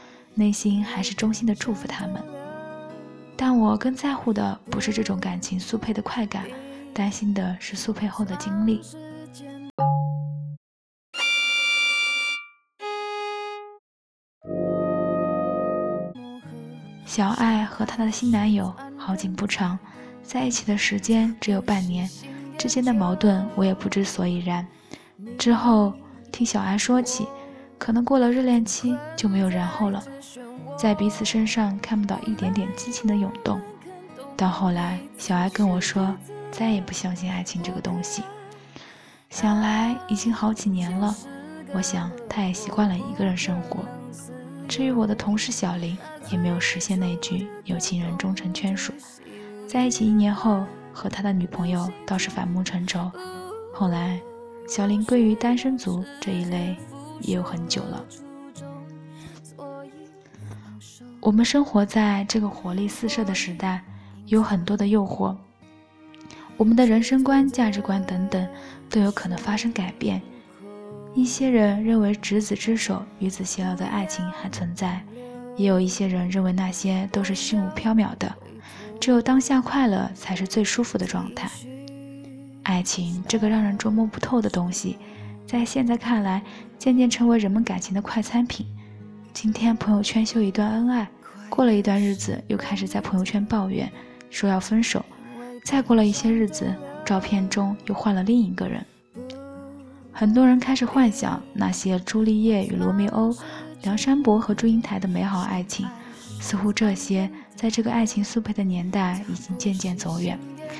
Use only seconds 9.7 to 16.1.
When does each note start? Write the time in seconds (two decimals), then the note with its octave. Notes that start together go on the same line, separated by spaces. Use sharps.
9.79 D3 G#5
11.15 D6 F6
12.81 G#4
14.44 G1 F3 D#5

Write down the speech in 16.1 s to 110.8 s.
小爱和她的新男友好景不长，在一起的时间只有半年，之间的矛盾我也不知所以然。之后听小爱说起，可能过了热恋期就没有然后了，在彼此身上看不到一点点激情的涌动。到后来，小爱跟我说，再也不相信爱情这个东西。想来已经好几年了。我想，他也习惯了一个人生活。至于我的同事小林，也没有实现那句“有情人终成眷属”。在一起一年后，和他的女朋友倒是反目成仇。后来，小林归于单身族这一类，也有很久了。我们生活在这个活力四射的时代，有很多的诱惑，我们的人生观、价值观等等，都有可能发生改变。一些人认为执子之手，与子偕老的爱情还存在，也有一些人认为那些都是虚无缥缈的，只有当下快乐才是最舒服的状态。爱情这个让人捉摸不透的东西，在现在看来，渐渐成为人们感情的快餐品。今天朋友圈秀一段恩爱，过了一段日子又开始在朋友圈抱怨，说要分手，再过了一些日子，照片中又换了另一个人。很多人开始幻想那些朱丽叶与罗密欧、梁山伯和祝英台的美好爱情，似乎这些在这个爱情速配的年代已经渐渐走远。